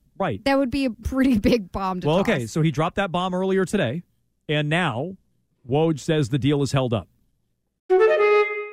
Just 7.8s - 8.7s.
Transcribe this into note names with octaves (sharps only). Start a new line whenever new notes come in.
F#4
A4
D#5
G#4